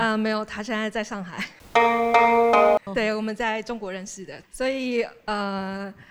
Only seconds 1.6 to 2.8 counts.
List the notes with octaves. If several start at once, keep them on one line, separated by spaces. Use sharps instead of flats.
A#3
A#3
G#3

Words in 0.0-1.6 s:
啊，没有，他现在在上海。